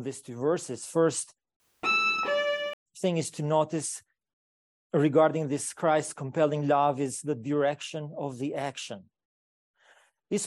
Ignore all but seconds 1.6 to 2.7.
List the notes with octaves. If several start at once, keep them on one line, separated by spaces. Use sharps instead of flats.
E6
D5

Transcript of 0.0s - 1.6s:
these two verses. First